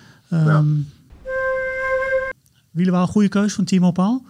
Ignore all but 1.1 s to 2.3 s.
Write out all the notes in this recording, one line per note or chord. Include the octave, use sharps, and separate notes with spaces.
C5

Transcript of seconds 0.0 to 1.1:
Ehm Ja.